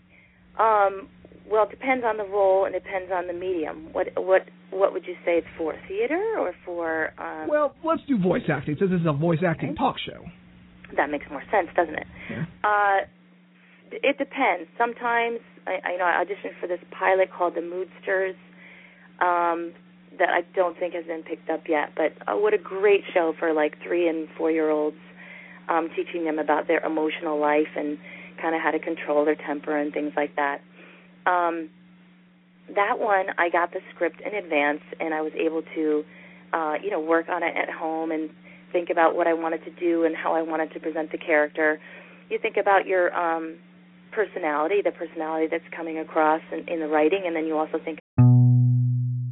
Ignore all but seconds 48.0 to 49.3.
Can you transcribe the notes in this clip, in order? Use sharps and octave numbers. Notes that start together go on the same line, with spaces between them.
B2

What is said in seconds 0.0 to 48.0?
Um, well, it depends on the role and it depends on the medium. What what what would you say it's for? Theater or for? Um, Well, let's do voice acting since this is a voice acting talk show. that makes more sense, doesn't it? Yeah. Uh, it depends. Sometimes I, I you know I auditioned for this pilot called The Moodsters. Um, that I don't think has been picked up yet, but uh, what a great show for like three and four year olds, um, teaching them about their emotional life and kind of how to control their temper and things like that. Um, that one, I got the script in advance, and I was able to, uh, you know, work on it at home and think about what I wanted to do and how I wanted to present the character. You think about your um, personality, the personality that's coming across in, in the writing, and then you also think